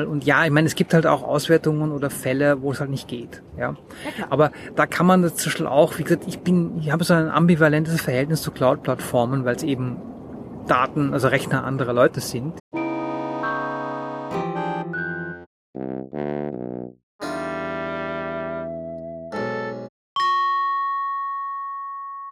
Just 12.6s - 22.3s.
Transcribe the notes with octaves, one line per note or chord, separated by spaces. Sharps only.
C#3 B3 D#4 E4 D7
C#6 E6 G6
E3 F3 G4
D4 G#4 G5
F2 F#6 G6
C2
D2
B1
E2 D3 G3 D#4 F4 E5
B1 G#2 A4
C#6 A#6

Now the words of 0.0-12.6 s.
Und ja, ich meine, es gibt halt auch Auswertungen oder Fälle, wo es halt nicht geht. Ja. Aber da kann man Beispiel auch, wie gesagt, ich bin, ich habe so ein ambivalentes Verhältnis zu Cloud-Plattformen, weil es eben Daten, also Rechner anderer Leute sind.